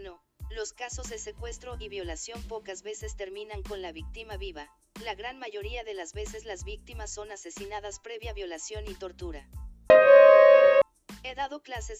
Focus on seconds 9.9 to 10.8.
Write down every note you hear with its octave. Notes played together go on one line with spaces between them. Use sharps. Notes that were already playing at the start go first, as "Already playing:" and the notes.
Already playing: C5 D#5
C#5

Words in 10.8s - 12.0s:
He dado clases